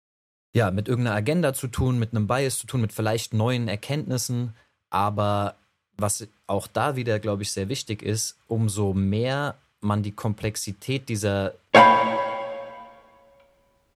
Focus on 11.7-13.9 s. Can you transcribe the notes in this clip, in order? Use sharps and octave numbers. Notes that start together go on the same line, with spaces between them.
C#5 F5 G5 A#5 B5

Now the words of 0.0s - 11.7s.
ja, mit irgendeiner Agenda zu tun, mit einem Bias zu tun, mit vielleicht neuen Erkenntnissen. Aber was auch da wieder, glaube ich, sehr wichtig ist, umso mehr man die Komplexität dieser